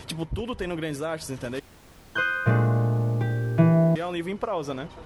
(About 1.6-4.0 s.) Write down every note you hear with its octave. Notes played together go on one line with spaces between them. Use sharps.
C5 D#6 F#6 G6
A#2 G#3 A3 D4
G4
E3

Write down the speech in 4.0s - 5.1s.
E é um livro em prosa, né?